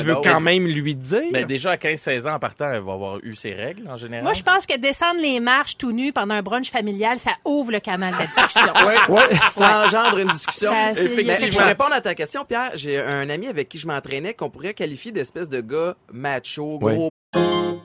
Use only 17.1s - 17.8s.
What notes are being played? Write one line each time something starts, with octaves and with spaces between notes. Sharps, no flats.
G#2 F3 G#3 G#5
C6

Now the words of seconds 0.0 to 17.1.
tu veux quand même lui dire? Ben, déjà, à 15-16 ans, en partant, elle va avoir eu ses règles, en général. Moi, je pense que descendre les marches tout nu pendant un brunch familial, ça ouvre le canal de la discussion. ouais. Ça engendre une discussion. Ça, Mais pour chose. répondre à ta question, Pierre, j'ai un ami avec qui je m'entraînais qu'on pourrait qualifier d'espèce de gars macho, gros Oui.